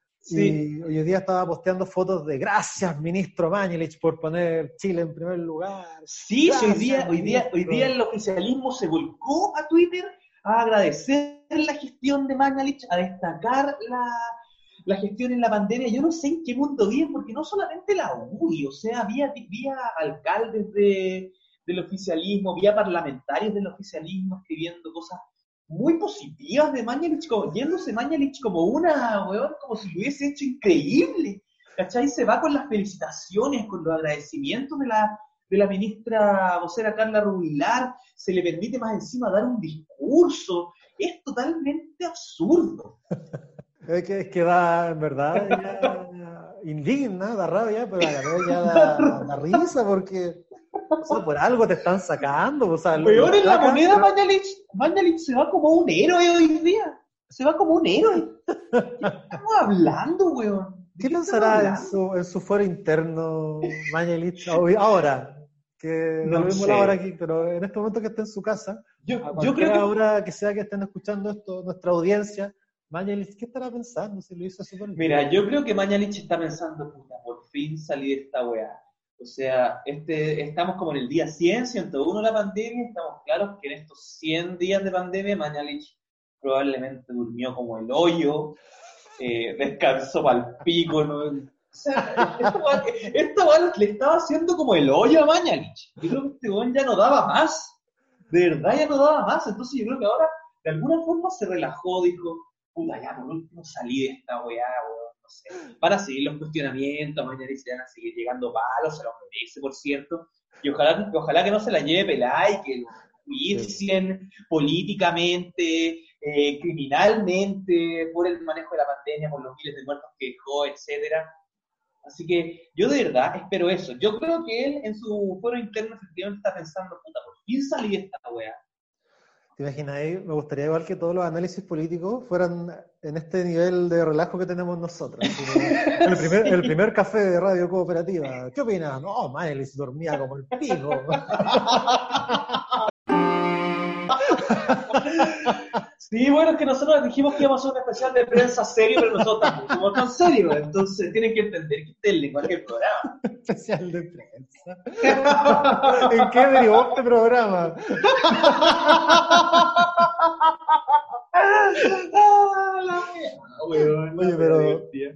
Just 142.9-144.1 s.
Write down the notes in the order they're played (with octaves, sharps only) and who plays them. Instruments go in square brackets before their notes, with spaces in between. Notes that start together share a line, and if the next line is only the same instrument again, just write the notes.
[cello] F3 [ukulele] D4 G4